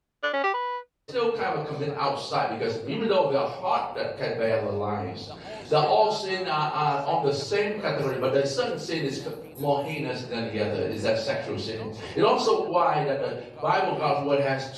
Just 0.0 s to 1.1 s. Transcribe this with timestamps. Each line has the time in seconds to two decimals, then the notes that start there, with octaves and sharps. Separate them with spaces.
0.23 D4
0.33 C#4
0.44 G4
0.54 B4